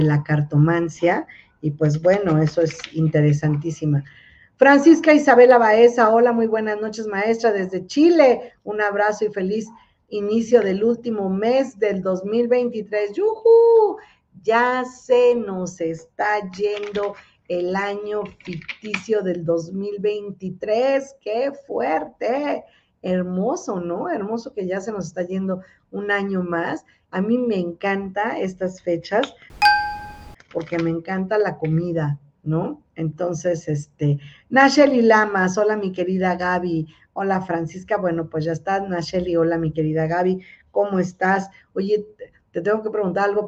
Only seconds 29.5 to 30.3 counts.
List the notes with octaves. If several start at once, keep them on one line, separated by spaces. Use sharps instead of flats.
G#5 G6